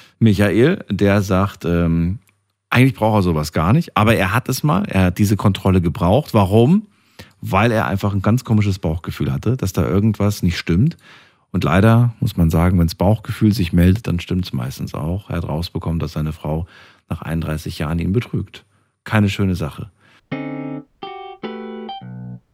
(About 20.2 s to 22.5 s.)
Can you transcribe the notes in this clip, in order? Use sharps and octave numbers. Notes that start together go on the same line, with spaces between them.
D3 C4 C#4 D#4
F#4 G4
A3 F#4 G4 B4
G5
B1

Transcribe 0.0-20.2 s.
Michael, der sagt, ähm, eigentlich braucht er sowas gar nicht, aber er hat es mal, er hat diese Kontrolle gebraucht. Warum? Weil er einfach ein ganz komisches Bauchgefühl hatte, dass da irgendwas nicht stimmt und leider muss man sagen, wenn das Bauchgefühl sich meldet, dann stimmt es meistens auch. Er hat rausbekommen, dass seine Frau nach 31 Jahren ihn betrügt. Keine schöne Sache.